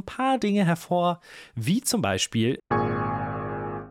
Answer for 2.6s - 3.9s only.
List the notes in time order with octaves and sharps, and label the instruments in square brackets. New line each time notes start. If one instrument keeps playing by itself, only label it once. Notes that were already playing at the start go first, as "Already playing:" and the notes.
[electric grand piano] G#1 A#2 G#4 G#5 C#6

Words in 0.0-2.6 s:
ein paar Dinge hervor, wie zum Beispiel